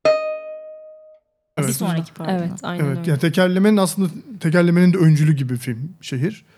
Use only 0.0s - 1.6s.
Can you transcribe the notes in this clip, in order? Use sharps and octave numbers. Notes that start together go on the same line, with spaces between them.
D#5